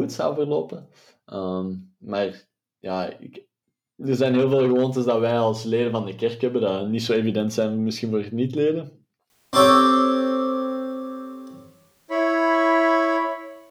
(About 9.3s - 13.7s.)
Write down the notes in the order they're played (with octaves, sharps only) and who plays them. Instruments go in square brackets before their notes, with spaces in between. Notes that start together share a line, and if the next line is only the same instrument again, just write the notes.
[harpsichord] C4 G4 A4 C#5 G5
[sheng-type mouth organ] E4 C#5 B5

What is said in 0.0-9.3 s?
het zou verlopen. Ehm, maar ja, ik, er zijn heel veel gewoontes dat wij als leden van de kerk hebben, dat niet zo evident zijn misschien voor niet-leden.